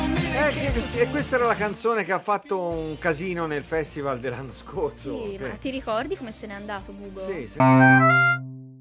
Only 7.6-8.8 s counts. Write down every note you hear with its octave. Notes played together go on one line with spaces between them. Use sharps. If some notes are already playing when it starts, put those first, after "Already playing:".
Already playing: C3
G5
E5
F5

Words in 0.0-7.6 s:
me l'hai Eh, che- e questa era la canzone che ha fatto un casino nel festival dell'anno scorso. Sì, che- ma ti ricordi come se n'è andato Bugo? Sì, se